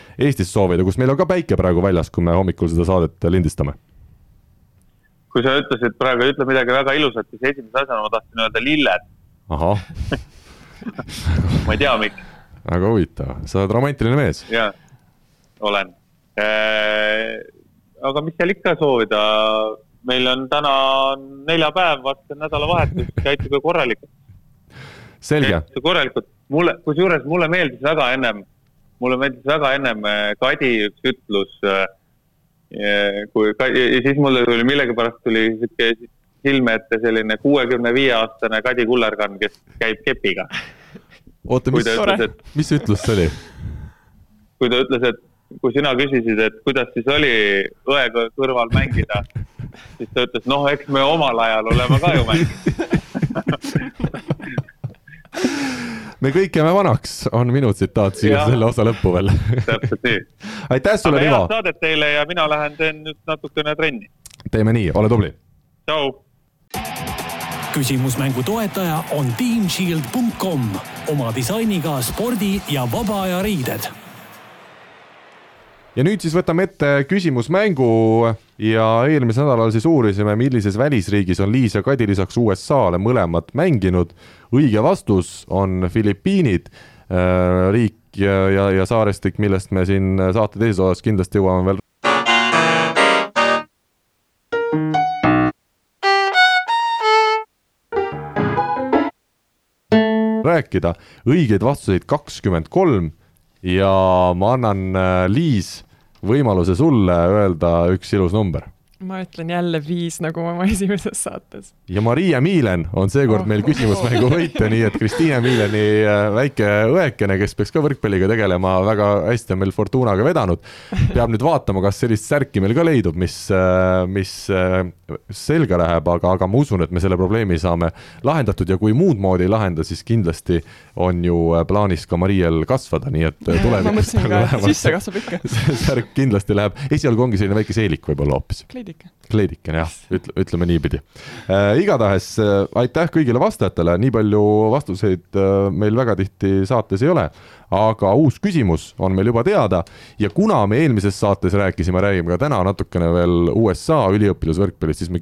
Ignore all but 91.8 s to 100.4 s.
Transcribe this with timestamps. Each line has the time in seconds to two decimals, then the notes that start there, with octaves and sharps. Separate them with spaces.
92.03 D2 A#2 C#3 F#3 D4 D5
92.26 A#2 F4 F#4
92.52 A#2 C#3 E3
92.95 E3 G3 G#3 A#3 C#4
93.36 D#2 A#2 G3 D#4
94.52 A#4
94.72 D#3
94.94 F#5
95.23 B1
96.03 G4
96.34 F#5
96.69 A#5
97.02 A4
97.92 G4 A#4
98.12 D2
98.36 F2 A2 C#3 G#3
98.56 B4 G#5
98.76 C4
98.92 C#4 D4 E4 A4 F5 A#5
99.92 A3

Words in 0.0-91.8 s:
Eestis soovida, kus meil on ka päike praegu väljas, kui me hommikul seda saadet lindistame. kui sa ütlesid praegu, ütle midagi väga ilusat, siis esimese asjana ma tahtsin öelda lilled. ahah ma ei tea, miks. väga huvitav, sa oled romantiline mees. jah, olen aga mis seal ikka soovida, meil on täna neljapäev, on nädalavahetus, käituge korralikult. käituge korralikult, mulle, kusjuures mulle meeldis väga ennem, mulle meeldis väga ennem Kadi üks ütlus. kui, ja siis mulle tuli millegipärast tuli sihuke silme ette selline kuuekümne viie aastane Kadi Kullergann, kes käib kepiga. oota, mis, mis ütlus see oli? kui ta ütles, et kui sina küsisid, et kuidas siis oli õe kõrval mängida, siis ta ütles, noh, eks me omal ajal oleme ka ju mänginud me kõik jääme vanaks, on minu tsitaat siia selle osa lõppu veel täpselt nii. aitäh sulle, Rivo. head saadet teile ja mina lähen teen nüüd natukene trenni. teeme nii, ole tubli. tšau. küsimusmängu toetaja on teamshield.com oma disainiga spordi ja vaba aja riided ja nüüd siis võtame ette küsimusmängu ja eelmisel nädalal siis uurisime, millises välisriigis on Liis ja Kadi lisaks USA-le mõlemad mänginud. õige vastus on Filipiinid, äh, riik ja, ja, ja saarestik, millest me siin saate teises osas kindlasti jõuame veel